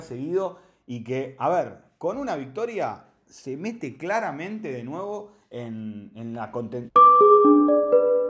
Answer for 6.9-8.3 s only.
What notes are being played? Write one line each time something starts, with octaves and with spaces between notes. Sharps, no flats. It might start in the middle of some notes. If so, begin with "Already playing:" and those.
B4 D6
G#4
D4
D5
B4